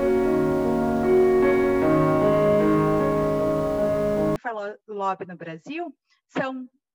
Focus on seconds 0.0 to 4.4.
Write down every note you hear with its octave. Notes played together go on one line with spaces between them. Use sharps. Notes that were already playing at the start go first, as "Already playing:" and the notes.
Already playing: A#3 C#4 F#4
D#3
A#3
F#4
C#4
D#3
G#3
D#3
C#4
D#3
G#3
D#3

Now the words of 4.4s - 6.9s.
faz lobby no Brasil são